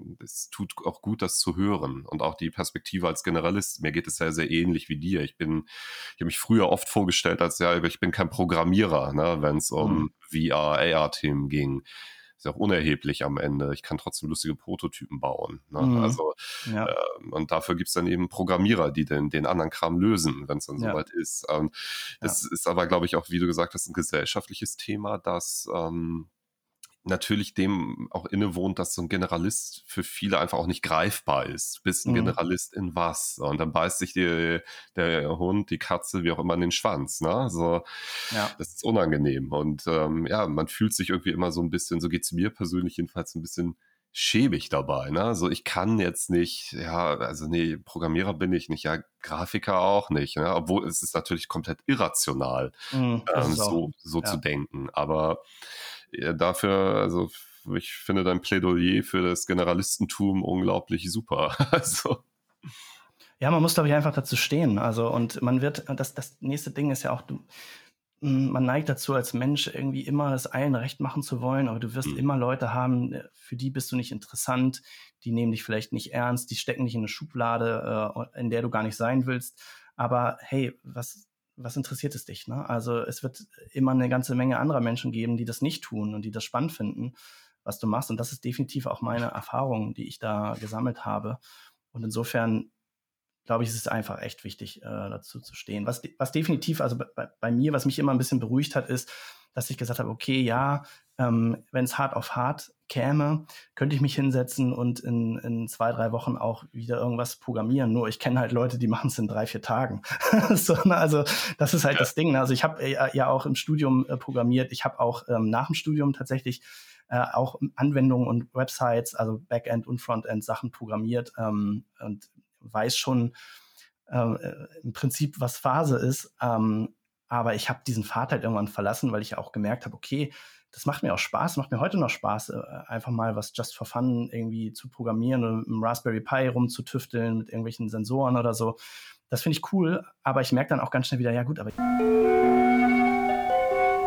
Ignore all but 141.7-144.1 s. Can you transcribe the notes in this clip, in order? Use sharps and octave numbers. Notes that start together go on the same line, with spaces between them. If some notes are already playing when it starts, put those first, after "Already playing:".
B3 F#5
A4
F#4 F#5
B3
B3
G4
G5
D#5
C5 F#5
G4 F#5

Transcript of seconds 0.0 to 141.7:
es tut auch gut, das zu hören. Und auch die Perspektive als Generalist, mir geht es sehr, sehr ähnlich wie dir. Ich bin, ich habe mich früher oft vorgestellt als ja, ich bin kein Programmierer, ne, wenn es um mhm. VR, AR-Themen ging ist auch unerheblich am Ende. Ich kann trotzdem lustige Prototypen bauen. Ne? Mhm. Also ja. äh, und dafür gibt's dann eben Programmierer, die den, den anderen Kram lösen, wenn es dann ja. soweit ist. Ähm, das ja. ist aber, glaube ich, auch, wie du gesagt hast, ein gesellschaftliches Thema, dass ähm, natürlich dem auch innewohnt, dass so ein Generalist für viele einfach auch nicht greifbar ist. Du bist ein mhm. Generalist in was? Und dann beißt sich die, der Hund, die Katze, wie auch immer, in den Schwanz. Ne? So, ja. Das ist unangenehm. Und ähm, ja, man fühlt sich irgendwie immer so ein bisschen, so geht's mir persönlich jedenfalls ein bisschen schäbig dabei. Ne? Also ich kann jetzt nicht, ja, also nee, Programmierer bin ich nicht, ja, Grafiker auch nicht, ne? obwohl es ist natürlich komplett irrational, mm, ähm, so, so ja. zu denken. Aber ja, dafür, also ich finde dein Plädoyer für das Generalistentum unglaublich super. also. Ja, man muss, glaube ich, einfach dazu stehen. Also, und man wird, das, das nächste Ding ist ja auch, du, man neigt dazu, als Mensch irgendwie immer das allen recht machen zu wollen, aber du wirst mhm. immer Leute haben, äh, für die bist du nicht interessant, die nehmen dich vielleicht nicht ernst, die stecken dich in eine Schublade, äh, in der du gar nicht sein willst. Aber hey, was, was interessiert es dich? Ne? Also es wird immer eine ganze Menge anderer Menschen geben, die das nicht tun und die das spannend finden, was du machst. Und das ist definitiv auch meine Erfahrung, die ich da gesammelt habe. Und insofern glaube ich, ist es einfach echt wichtig, äh, dazu zu stehen. Was, was definitiv, also bei, bei mir, was mich immer ein bisschen beruhigt hat, ist, dass ich gesagt habe, okay, ja, ähm, wenn es hart auf hart käme, könnte ich mich hinsetzen und in, in zwei, drei Wochen auch wieder irgendwas programmieren. Nur ich kenne halt Leute, die machen es in drei, vier Tagen. so, ne, also das ist halt ja. das Ding. Ne? Also ich habe äh, ja auch im Studium äh, programmiert. Ich habe auch ähm, nach dem Studium tatsächlich äh, auch Anwendungen und Websites, also Backend und Frontend Sachen programmiert ähm, und weiß schon äh, im Prinzip, was Phase ist. Ähm, aber ich habe diesen Pfad halt irgendwann verlassen, weil ich auch gemerkt habe, okay, das macht mir auch Spaß, macht mir heute noch Spaß, äh, einfach mal was just for fun irgendwie zu programmieren oder einem Raspberry Pi rumzutüfteln mit irgendwelchen Sensoren oder so. Das finde ich cool, aber ich merke dann auch ganz schnell wieder, ja gut, aber